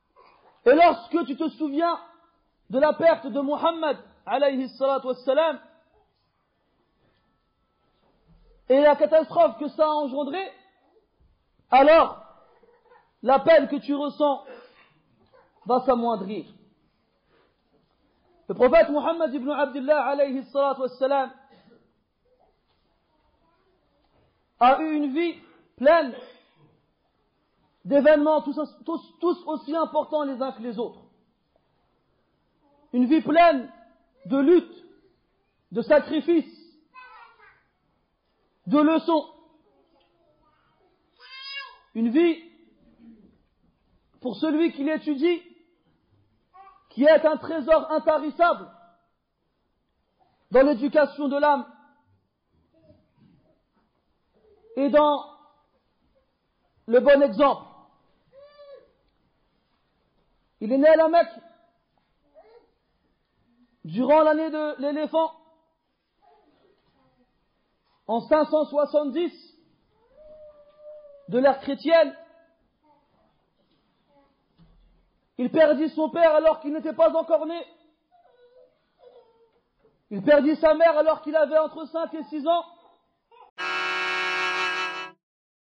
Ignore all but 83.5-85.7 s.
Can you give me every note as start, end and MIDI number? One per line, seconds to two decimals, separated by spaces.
83.60 85.07 51
83.60 85.07 54
83.60 85.07 64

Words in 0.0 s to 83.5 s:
Et lorsque tu te souviens de la perte de Muhammad, alayhi salatu wassalam, et la catastrophe que ça a engendré, alors la peine que tu ressens va s'amoindrir. Le prophète Muhammad ibn Abdullah alayhi a eu une vie pleine d'événements tous aussi importants les uns que les autres. Une vie pleine de luttes, de sacrifices, de leçons. Une vie pour celui qui l'étudie, qui est un trésor intarissable dans l'éducation de l'âme et dans le bon exemple. Il est né à la Mecque durant l'année de l'éléphant en 570 de l'ère chrétienne. Il perdit son père alors qu'il n'était pas encore né. Il perdit sa mère alors qu'il avait entre 5 et 6 ans.